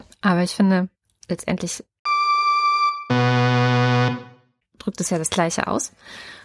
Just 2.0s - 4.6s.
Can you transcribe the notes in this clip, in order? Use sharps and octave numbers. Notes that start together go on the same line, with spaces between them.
D6
B2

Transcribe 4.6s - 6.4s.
drückt es ja das Gleiche aus.